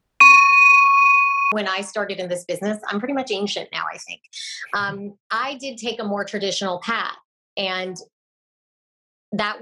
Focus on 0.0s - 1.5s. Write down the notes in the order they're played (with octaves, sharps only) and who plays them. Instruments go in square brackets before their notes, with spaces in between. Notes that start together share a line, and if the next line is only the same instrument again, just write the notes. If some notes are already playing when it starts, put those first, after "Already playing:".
[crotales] C#6 D#7